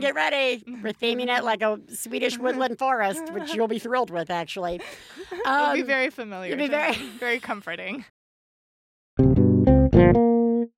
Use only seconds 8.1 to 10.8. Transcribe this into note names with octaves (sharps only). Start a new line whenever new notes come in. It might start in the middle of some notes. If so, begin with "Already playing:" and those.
D1 C3
G2 B2
C#2 C4
G1 A#2 D#3 F3
A#3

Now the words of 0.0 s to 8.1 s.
get ready. We're theming it like a Swedish woodland forest, which you'll be thrilled with, actually. It'll Um, be very familiar. it'll be very- very comforting.